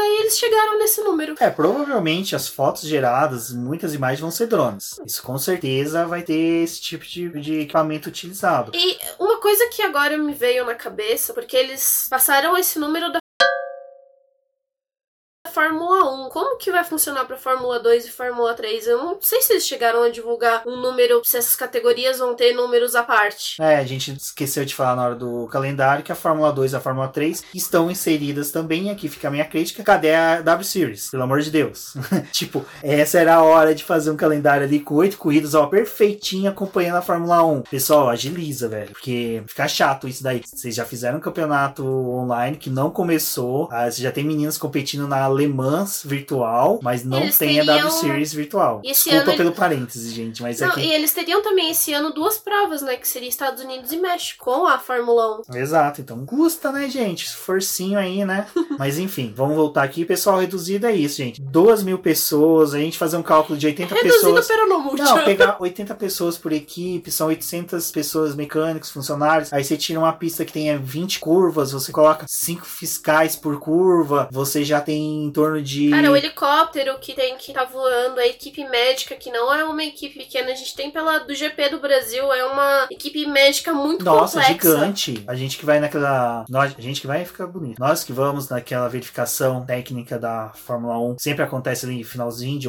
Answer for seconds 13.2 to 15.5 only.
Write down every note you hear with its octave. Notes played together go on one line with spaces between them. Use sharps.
C5 C#5 F5 D6 G6 G#6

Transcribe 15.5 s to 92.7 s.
Fórmula 1. Como que vai funcionar para Fórmula 2 e Fórmula 3? Eu não sei se eles chegaram a divulgar um número, se essas categorias vão ter números à parte. É, a gente esqueceu de falar na hora do calendário que a Fórmula 2 e a Fórmula 3 estão inseridas também. Aqui fica a minha crítica. Cadê a W Series? Pelo amor de Deus. tipo, essa era a hora de fazer um calendário ali com oito corridas. Ó, perfeitinho acompanhando a Fórmula 1. Pessoal, agiliza, velho, porque fica chato isso daí. Vocês já fizeram um campeonato online que não começou, ah, você já tem meninas competindo na Alemãs virtual, mas não Eles tem a teriam- W Series virtual. Esse Desculpa ano pelo parênteses, gente, mas é Não, que... e eles teriam também esse ano duas provas, né? Que seria Estados Unidos e México, com a Fórmula 1. Exato, então custa, né, gente? Forcinho aí, né? Mas enfim, vamos voltar aqui. Pessoal, reduzido é isso, gente. Duas mil pessoas, a gente fazer um cálculo de 80 Reduzido pessoas. no mucho. Não, pegar 80 pessoas por equipe, são 800 pessoas mecânicos, funcionários. Aí você tira uma pista que tenha 20 curvas, você coloca 5 fiscais por curva, você já tem em torno de. Cara, o helicóptero que tem que tá voando, a equipe médica, que não é uma equipe pequena, a gente tem pela do GP do Brasil, é uma equipe médica muito Nossa, complexa. gigante. A gente que vai naquela. Nós, a gente que vai ficar bonito. Nós que vamos naquela verificação técnica da Fórmula 1, sempre acontece ali no finalzinho de